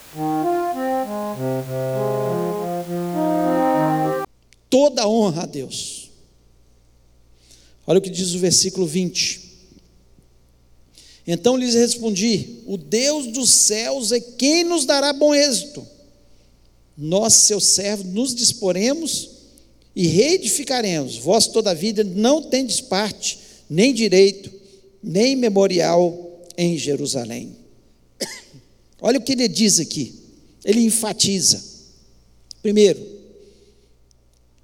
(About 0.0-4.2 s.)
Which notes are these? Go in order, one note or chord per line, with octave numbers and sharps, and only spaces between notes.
D#3
F4
C4
G#3
C3
C3
G#3
F3
F3
F3
D#4
C4
D#3
G4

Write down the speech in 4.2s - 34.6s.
Toda honra a Deus. Olha o que diz o versículo 20. Então lhes respondi: O Deus dos céus é quem nos dará bom êxito. Nós, seus servos, nos disporemos e reedificaremos. Vós, toda vida, não tendes parte, nem direito, nem memorial em Jerusalém. Olha o que ele diz aqui. Ele enfatiza. Primeiro,